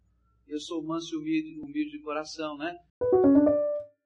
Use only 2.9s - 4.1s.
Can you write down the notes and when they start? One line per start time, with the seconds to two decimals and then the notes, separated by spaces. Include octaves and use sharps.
3.01 B4
3.12 F#4
3.24 C#4
3.35 D4
3.46 D5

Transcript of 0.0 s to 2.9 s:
eu sou manso e humilde, humilde de coração, né?